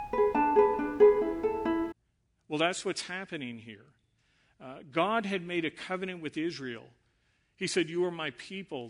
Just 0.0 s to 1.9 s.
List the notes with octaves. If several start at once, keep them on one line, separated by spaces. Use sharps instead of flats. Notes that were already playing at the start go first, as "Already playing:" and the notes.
Already playing: G#5
G#4 B4
D4 A5
G#4 B4
D4
G#4 B4
E4
A4
E4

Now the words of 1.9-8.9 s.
Well, that's what's happening here. Uh, God had made a covenant with Israel. He said, You are my people.